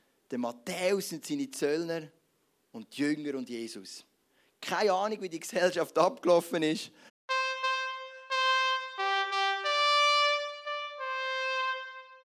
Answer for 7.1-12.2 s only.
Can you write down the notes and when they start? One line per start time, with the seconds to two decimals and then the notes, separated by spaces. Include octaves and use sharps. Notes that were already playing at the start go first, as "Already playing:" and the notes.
7.29 C5
7.63 C5
8.31 C5
8.98 G4
9.31 G4
9.66 D5
10.66 D5
11.00 C5